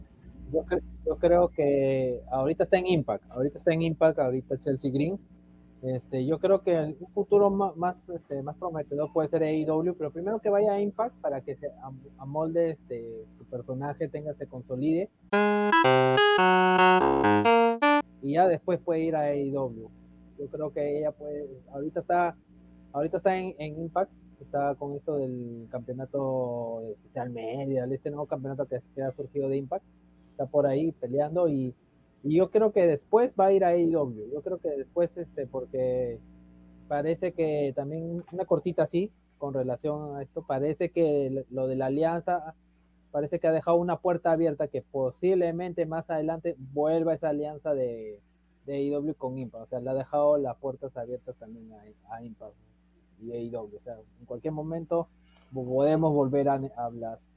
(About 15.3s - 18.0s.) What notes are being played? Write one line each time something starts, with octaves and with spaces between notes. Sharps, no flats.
G#3
E4
C3
G#4
F#3
F#3
C#2
G#2
A#3
D4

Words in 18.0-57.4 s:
y ya después puede ir a AEW. Yo creo que ella puede, ahorita está, ahorita está en, Impact, está con esto del campeonato de social media, este nuevo campeonato que, ha surgido de Impact, está por ahí peleando y, y yo creo que después va a ir a AEW. Yo creo que después, este, porque parece que también una cortita así con relación a esto, parece que lo de la alianza parece que ha dejado una puerta abierta que posiblemente más adelante vuelva esa alianza de, de AEW con Impact, o sea, le ha dejado las puertas abiertas también a, a Impact y AEW, o sea, en cualquier momento podemos volver a, hablar